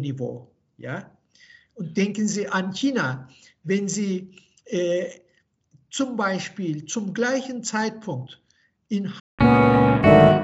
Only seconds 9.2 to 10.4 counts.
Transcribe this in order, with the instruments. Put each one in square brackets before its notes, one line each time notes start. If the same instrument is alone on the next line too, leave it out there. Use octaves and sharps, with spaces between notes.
[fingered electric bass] C#2 A#2 A#3 [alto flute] B3 [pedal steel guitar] C#4
[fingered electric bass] B1 G#2 A3 [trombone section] D3 D#3 [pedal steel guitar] F#4 [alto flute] E5